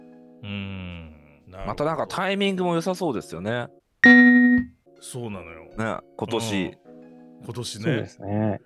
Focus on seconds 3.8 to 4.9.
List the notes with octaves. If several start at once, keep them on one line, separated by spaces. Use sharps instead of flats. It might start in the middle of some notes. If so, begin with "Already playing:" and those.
B3 A#6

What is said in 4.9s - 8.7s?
そうなのよ。ね、今年、今年ね。そうですね。